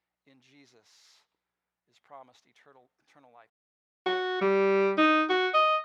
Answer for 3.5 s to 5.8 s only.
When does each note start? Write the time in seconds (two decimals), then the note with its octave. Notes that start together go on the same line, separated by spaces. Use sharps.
4.06 F#4
4.41 G3
4.97 D#4
5.30 F#4
5.54 D#5